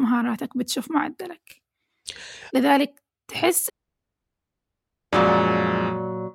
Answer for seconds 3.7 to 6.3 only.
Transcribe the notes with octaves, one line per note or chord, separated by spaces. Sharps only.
F#2 A#2 F3 F#3 G#3 D5